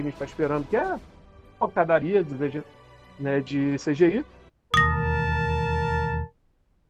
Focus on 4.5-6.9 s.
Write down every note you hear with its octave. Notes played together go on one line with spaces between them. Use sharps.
E1 D#2 A#4 A5 D#6 A#6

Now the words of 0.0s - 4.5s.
a gente está esperando, que é pancadaria de, né, de CGI,